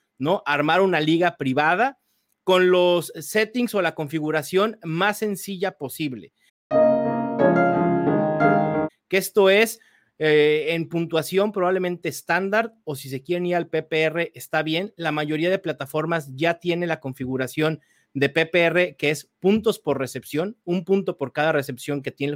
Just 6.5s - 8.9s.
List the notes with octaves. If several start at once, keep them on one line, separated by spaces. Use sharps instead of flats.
C#3 A#3 D#5
C#3 A#3
C#3 F3 G#3 C#5
F5
C#3 F3 G#3
D#3 G#3
D#3 G#3 F5
D#3